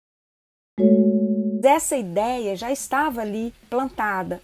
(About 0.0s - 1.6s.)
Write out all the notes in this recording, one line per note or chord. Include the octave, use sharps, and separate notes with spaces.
G#3 A3 F#4 A4 C#5